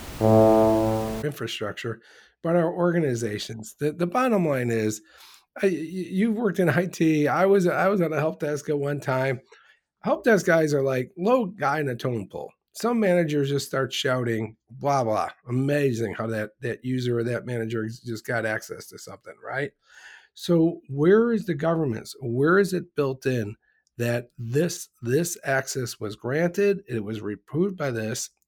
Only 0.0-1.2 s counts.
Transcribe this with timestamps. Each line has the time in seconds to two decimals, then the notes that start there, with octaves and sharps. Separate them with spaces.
0.21 A2